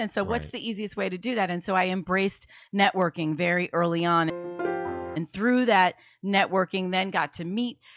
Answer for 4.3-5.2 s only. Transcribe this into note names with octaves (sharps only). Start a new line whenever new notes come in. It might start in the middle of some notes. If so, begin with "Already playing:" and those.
Already playing: F3 C5
F3
F4
F3 G4
F2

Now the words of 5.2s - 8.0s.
And through that networking, then got to meet